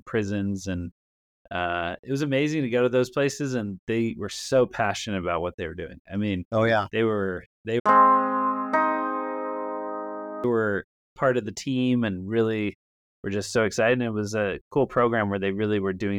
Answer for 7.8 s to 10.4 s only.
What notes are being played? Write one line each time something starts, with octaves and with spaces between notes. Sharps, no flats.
G#3 C4
D#4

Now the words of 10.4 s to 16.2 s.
were part of the team and really were just so excited. And it was a cool program where they really were doing